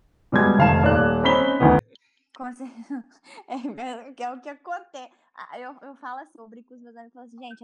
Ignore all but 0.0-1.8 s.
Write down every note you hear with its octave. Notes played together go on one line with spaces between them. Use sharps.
B2 G3 G#3 G#6
F1 D#3 F5 A5 E7
D#1 D5 F#6
C4 C#4 D#4 B5 B6 G7
D2 D#3 E3 B3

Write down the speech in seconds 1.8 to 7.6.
Com certeza. É, é o que acontece. Ah, eu, eu falo assim, eu brinco com os meus amigos e falo assim, gente,